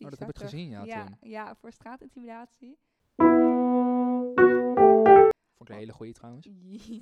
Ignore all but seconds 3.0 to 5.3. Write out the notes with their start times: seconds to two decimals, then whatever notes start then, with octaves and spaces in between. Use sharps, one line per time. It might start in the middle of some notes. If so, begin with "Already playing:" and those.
3.20 B3 E4
4.38 B3 F#4
4.77 A3 G4
5.06 G4
5.16 A4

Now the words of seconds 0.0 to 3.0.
Die Oh, dat heb ik er- gezien, ja, ja, toen. ja, voor straatintimidatie.